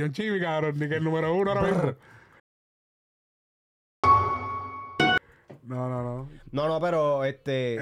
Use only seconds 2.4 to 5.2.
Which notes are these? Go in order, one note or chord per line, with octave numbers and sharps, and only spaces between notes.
C#6
F#5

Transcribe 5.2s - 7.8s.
No, no, no. No, no, pero este.